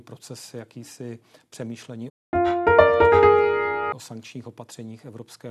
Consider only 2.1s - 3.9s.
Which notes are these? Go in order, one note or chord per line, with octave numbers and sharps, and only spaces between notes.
F4
A#4
D5
A#4
G#4
G#4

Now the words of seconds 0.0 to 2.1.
proces jakýsi přemýšlení